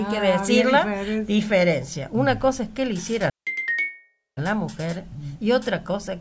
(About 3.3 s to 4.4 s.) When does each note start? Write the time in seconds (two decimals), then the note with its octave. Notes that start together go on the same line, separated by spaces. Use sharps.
3.47 C7
3.57 C7
3.68 A#6
3.79 C#7